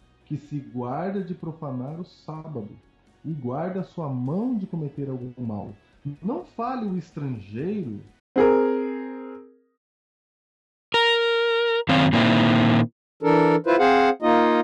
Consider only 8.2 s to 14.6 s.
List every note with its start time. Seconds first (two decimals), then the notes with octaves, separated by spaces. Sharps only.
8.36 C4 G#4 A#4
10.94 A#4
11.89 F#2 D#3 C4 C#5 F5
12.13 A#2 D#3 A#3 C4 E4
13.23 E3 D4 A4 A#4
13.67 E4 F4 B4 C5
13.79 C4 G#4 C5 F5 F#5
14.22 A#3 D#4 F4 D#5